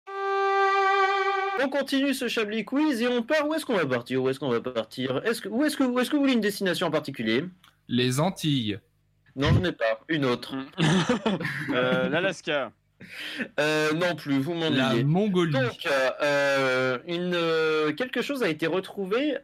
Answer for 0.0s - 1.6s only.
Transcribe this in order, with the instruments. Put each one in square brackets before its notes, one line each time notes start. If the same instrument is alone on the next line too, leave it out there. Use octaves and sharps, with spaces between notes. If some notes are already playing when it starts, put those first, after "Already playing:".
[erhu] G4